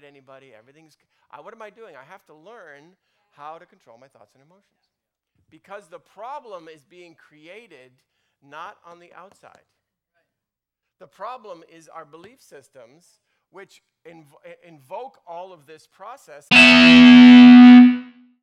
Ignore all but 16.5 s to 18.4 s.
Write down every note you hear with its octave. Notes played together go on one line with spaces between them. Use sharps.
B3 E5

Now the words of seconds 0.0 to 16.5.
anybody. Everything's, I, what am I doing? I have to learn how to control my thoughts and emotions because the problem is being created not on the outside. The problem is our belief systems, which inv- invoke all of this process,